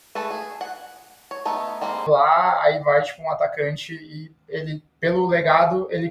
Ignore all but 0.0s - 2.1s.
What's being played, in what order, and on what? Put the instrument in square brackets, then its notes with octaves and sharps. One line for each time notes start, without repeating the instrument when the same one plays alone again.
[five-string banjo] A3 G#4 A4 B4
G#4
F#5
C#5
A3 B3 D#4
G3 G#3 A#3 C4